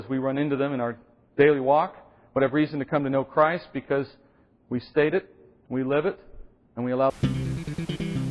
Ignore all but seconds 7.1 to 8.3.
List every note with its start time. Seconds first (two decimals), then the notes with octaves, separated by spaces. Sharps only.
7.23 C2 C3 G3 B3
7.34 E3 G3
7.45 E3
7.57 E3
7.67 D3
7.78 E3
7.89 D3 F3
8.00 E3 G3
8.15 C3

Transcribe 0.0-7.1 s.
as we run into them in our daily walk, would have reason to come to know Christ because we state it, we live it, and we allow